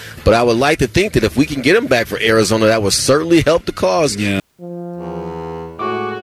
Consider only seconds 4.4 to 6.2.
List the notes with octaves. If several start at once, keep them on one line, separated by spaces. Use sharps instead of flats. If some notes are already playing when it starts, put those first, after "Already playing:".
F3
E2
A2 G#3 F#4 C#6 D6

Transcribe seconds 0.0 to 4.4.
But I would like to think that if we can get him back for Arizona, that would certainly help the cause yeah.